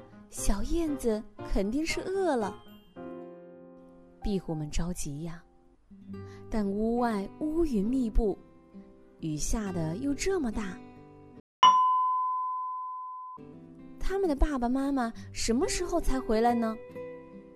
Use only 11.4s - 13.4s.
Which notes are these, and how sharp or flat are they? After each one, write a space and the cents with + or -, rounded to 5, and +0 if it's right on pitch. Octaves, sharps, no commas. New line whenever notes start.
B5 +45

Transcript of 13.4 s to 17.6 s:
他们的爸爸妈妈什么时候才回来呢？